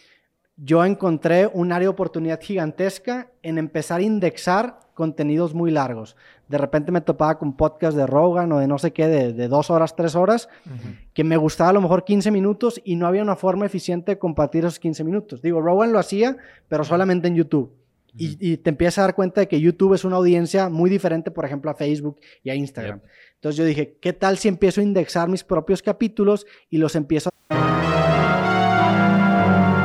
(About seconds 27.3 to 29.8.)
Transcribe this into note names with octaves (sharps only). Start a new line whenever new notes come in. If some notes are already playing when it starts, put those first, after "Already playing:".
E2 C3 D#3 D#5
E5
A2 F5
F#3
F#5
A2 E3 G3 F5
G2 D3 F#3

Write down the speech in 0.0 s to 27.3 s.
yo encontré un área de oportunidad gigantesca en empezar a indexar contenidos muy largos. De repente me topaba con podcast de Rogan o de no sé qué, de, de dos horas, tres horas, que me gustaba a lo mejor 15 minutos y no había una forma eficiente de compartir esos 15 minutos. Digo, Rogan lo hacía, pero solamente en YouTube. Y, y te empiezas a dar cuenta de que YouTube es una audiencia muy diferente, por ejemplo, a Facebook y a Instagram. Entonces yo dije, ¿qué tal si empiezo a indexar mis propios capítulos y los empiezo